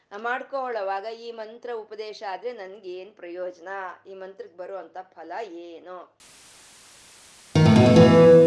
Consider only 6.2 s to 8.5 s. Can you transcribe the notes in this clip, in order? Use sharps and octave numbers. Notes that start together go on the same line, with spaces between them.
D#3
A2
B2
A3
E3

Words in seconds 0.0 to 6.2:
ಮಾಡ್ಕೊಳ್ಳೋವಾಗ ಈ ಮಂತ್ರ ಉಪದೇಶ ಆದರೆ ನನಗೆ ಏನು ಪ್ರಯೋಜನ? ಈ ಮಂತ್ರಕ್ಕೆ ಬರುವಂಥ ಫಲ ಏನು?